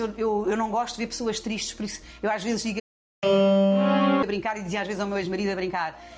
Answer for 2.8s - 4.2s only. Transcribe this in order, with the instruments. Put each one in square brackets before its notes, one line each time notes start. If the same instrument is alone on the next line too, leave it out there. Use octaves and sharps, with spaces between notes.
[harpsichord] G3
[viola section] C4 C#4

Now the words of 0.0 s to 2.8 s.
Eu, eu, eu não gosto de ver pessoas tristes, por isso eu às vezes digo